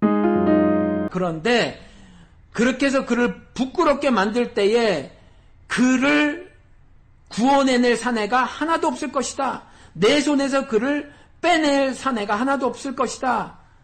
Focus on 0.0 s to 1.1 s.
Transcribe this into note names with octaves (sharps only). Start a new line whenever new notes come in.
G#3 D#4 G#4
F4
F#2
D#4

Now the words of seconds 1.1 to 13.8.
그런데 그렇게 해서 그를 부끄럽게 만들 때에 그를 구원해낼 사내가 하나도 없을 것이다. 내 손에서 그를 빼낼 사내가 하나도 없을 것이다.